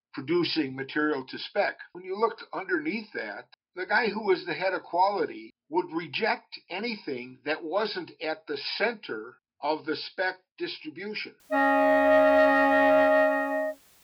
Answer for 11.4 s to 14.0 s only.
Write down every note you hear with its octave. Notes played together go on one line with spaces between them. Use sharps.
C#4 D#5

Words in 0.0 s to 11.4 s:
producing material to spec. When you looked underneath that, the guy who was the head of quality would reject anything that wasn't at the center of the spec distribution.